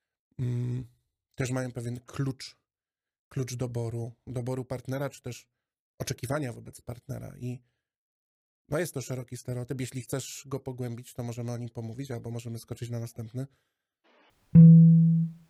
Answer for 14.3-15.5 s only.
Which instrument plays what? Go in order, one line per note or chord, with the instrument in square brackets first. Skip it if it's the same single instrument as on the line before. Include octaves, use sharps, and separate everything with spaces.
[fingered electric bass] E3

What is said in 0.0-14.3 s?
mm, też mają pewien klucz, klucz doboru, doboru partnera, czy też oczekiwania wobec partnera i no jest to szeroki stereotyp. Jeśli chcesz go pogłębić, to możemy o nim pomówić, albo możemy skoczyć na następny.